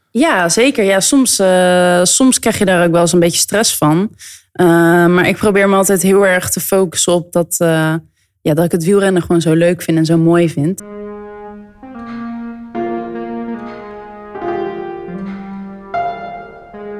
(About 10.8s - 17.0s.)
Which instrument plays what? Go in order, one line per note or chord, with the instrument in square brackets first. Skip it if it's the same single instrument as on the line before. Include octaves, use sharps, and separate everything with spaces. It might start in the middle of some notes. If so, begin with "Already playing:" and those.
Already playing: [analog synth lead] G#3
C4
A#3
[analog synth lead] A#3 [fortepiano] F4
[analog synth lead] A#3
A#3
G#3
[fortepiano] G4
F4
G4
[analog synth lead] F3
G3
[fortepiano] F5
[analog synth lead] G#3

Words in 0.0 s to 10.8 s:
Ja, zeker. Ja, soms, eh, soms krijg je daar ook wel eens een beetje stress van. Eh, maar ik probeer me altijd heel erg te focussen op dat, eh, ja, dat ik het wielrennen gewoon zo leuk vind en zo mooi vind.